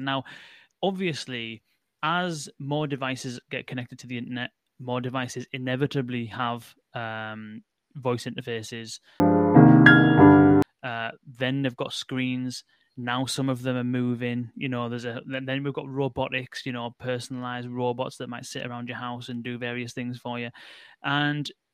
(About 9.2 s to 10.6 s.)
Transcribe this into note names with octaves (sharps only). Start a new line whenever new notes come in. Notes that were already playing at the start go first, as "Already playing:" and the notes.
Already playing: G2 F3 G#3 D4
C2 C3 D#3 A#3
F6 G#6
G2 D3 G3 D4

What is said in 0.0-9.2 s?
now, obviously, as more devices get connected to the internet, more devices inevitably have um, voice interfaces.